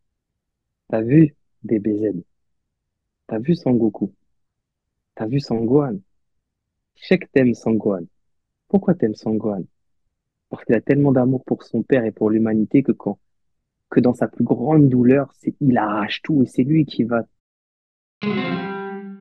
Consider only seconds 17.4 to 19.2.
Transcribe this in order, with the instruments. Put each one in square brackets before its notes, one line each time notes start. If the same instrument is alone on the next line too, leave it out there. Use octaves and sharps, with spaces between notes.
[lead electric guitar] G#3
F#3
C4
F3
G3